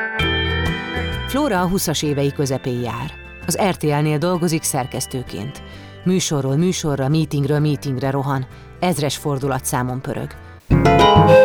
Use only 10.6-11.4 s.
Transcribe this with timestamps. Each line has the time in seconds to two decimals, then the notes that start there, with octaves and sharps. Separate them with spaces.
10.71 G1 C#3 F3
10.85 A4 B4 F5
10.99 G#3 G5 A#5 B5
11.16 G2 D#3 E3
11.27 C5